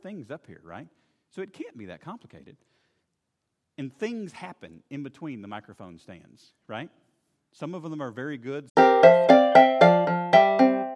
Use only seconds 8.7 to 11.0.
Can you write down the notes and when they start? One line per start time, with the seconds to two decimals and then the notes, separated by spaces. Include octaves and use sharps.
8.77 C4 G4 A#4
9.03 F3 C5 E5
9.29 C4 D5 F5
9.55 C4 E5 G5
9.81 F3 D5 F5
10.07 F3
10.33 G3 E5 G5
10.59 C4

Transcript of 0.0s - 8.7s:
things up here, right? So it can't be that complicated. And things happen in between the microphone stands, right? Some of them are very good,